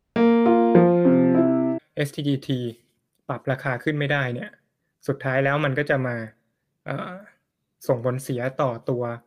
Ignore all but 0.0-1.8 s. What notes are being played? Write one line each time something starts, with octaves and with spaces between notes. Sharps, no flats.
A#3
F4
F3
C3
E4